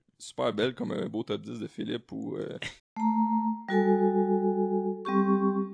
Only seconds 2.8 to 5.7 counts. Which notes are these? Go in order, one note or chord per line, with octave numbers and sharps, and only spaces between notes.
A3 A#5
G3 F#4 A4 G#5
G3 C4 G4 C#6